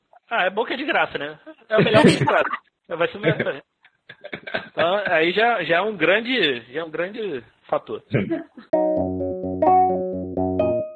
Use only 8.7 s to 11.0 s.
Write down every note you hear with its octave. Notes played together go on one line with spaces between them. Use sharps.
F#3 D#4
F#2
F#3
F#2
D#4
F#2 F#4
F#3
F#2
F#2
A#2 D#5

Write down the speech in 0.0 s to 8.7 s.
Ah, é bom que é de graça, né? É o melhor que é de graça. Vai ser o melhor. Então, aí já, já é um grande, já é um grande fator.